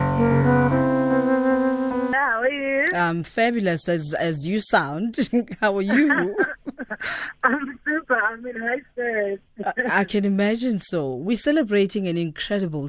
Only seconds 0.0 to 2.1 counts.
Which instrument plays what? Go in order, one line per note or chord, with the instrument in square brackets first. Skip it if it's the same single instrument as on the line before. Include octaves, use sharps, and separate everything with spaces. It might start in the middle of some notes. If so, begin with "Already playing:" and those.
Already playing: [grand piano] F#1
[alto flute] A#3
[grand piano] C#3
[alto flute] B3
[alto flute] C4 [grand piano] E4
[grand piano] B3
B3
B3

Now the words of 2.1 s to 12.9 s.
How are you? Um, fabulous as as you sound. How are you? I'm super. I'm in high spirits. I, I, can imagine so. We're celebrating an incredible